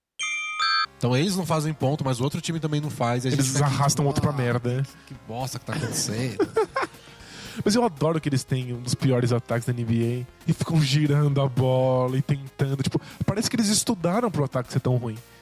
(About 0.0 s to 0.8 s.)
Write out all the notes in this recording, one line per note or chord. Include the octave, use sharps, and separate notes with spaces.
D#6 C7 D7 G7
D#6 E6 G6 G#6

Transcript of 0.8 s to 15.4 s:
Então eles não fazem ponto, mas o outro time também não faz. e Eles arrastam tipo, outro pra "Ah, merda. né? Que bosta que tá acontecendo. Mas eu adoro que eles têm um dos piores ataques da NBA e ficam girando a bola e tentando. Tipo, parece que eles estudaram pro ataque ser tão ruim.